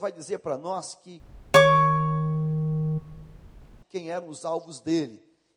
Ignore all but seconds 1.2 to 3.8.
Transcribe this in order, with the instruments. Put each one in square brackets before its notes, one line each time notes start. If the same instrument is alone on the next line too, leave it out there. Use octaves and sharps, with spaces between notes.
[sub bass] D#3 [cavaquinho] C#5 C#6 D6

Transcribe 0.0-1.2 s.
vai dizer para nós que